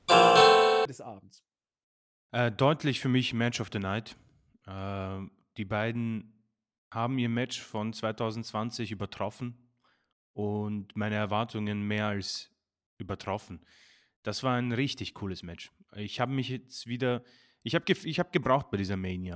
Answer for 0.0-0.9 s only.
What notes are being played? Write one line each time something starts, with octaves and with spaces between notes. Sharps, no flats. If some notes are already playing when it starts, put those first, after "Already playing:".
A#1 E3 F3 D6
A3 B3 C4